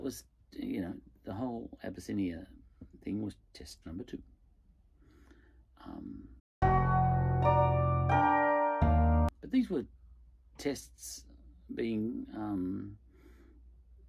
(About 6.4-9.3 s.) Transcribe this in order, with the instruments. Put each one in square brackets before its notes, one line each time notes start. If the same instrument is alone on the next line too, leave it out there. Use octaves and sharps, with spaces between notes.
[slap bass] F1 [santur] F#4
[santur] D5 A#5
D4 A#4 G5
[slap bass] D#2 A#3 [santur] F5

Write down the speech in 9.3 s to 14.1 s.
but these were tests being um,